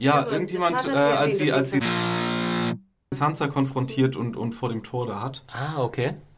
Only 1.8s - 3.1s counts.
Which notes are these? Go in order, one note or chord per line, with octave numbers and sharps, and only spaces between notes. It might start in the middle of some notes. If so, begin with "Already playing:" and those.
A#2 F3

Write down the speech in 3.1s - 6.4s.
Sansa konfrontiert und, und vor dem Tor da hat, Ah, okay.